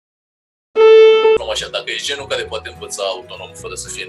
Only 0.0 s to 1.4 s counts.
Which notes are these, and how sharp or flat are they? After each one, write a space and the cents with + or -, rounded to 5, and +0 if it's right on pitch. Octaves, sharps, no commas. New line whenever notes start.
A4 +5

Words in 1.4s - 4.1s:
luăm așa, dacă ești genul care poate învăța autonom fără să fie